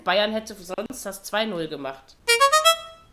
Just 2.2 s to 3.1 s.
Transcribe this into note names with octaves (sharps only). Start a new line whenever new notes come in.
A#4
C#5
D#5
E5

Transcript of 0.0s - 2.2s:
Bayern hätte sonst das 2-0 gemacht.